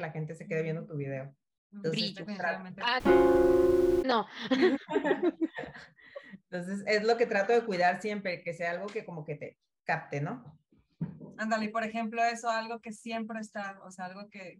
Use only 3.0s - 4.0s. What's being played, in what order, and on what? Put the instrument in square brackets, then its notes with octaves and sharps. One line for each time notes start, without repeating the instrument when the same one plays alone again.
[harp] C#4 F4 F#4 C5